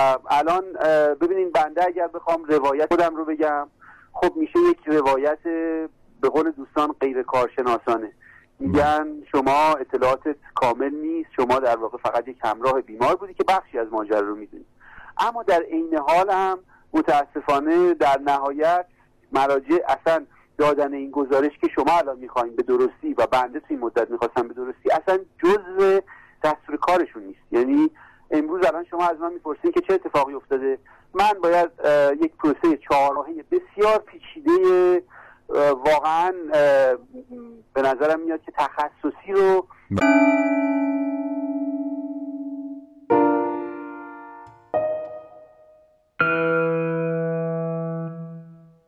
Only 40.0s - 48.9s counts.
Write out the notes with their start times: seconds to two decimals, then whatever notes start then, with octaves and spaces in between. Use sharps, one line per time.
40.01 C#4 D4 E5 D7
43.10 D4 F4 A#4
44.74 D#5
46.20 E3 B4 F6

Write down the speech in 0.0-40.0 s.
الان ببینین بنده اگر بخوام روایت خودم رو بگم خب میشه یک روایت به قول دوستان غیر کارشناسانه. میگن شما اطلاعاتت کامل نیست شما در واقع فقط یک همراه بیمار بودی که بخشی از ماجرا رو می‌دونی. اما در عین حال هم متاسفانه در نهایت مراجع اصلا دادن این گزارش که شما الان می‌خواین به درستی و بنده توی این مدت می‌خواستم به درستی اصلا جزء دستور کارشون نیست یعنی امروز الان شما از من می‌پرسین که چه اتفاقی افتاده من باید یک پروسه چهارراهه بسیار پیچیده واقعا به نظرم میاد که تخصصی رو بله.